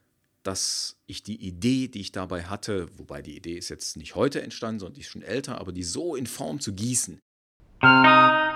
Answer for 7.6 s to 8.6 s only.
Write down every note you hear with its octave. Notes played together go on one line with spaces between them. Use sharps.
C3 F6
D#4 D#6